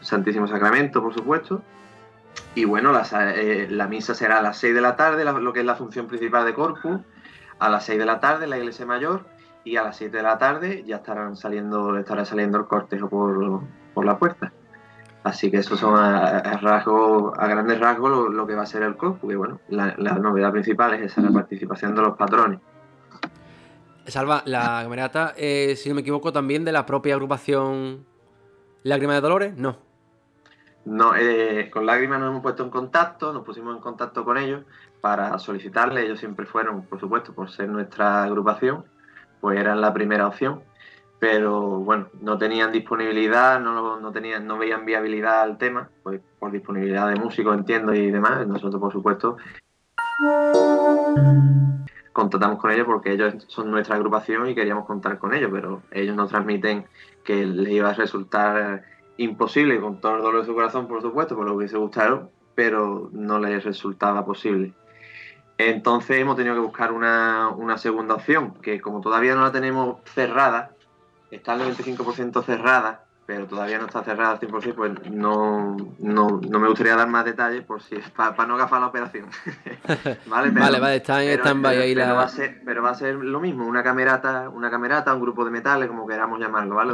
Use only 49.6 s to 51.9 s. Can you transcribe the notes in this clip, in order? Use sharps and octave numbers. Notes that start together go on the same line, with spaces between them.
A#5 F6
D4
F#4 A#4 E5
C#3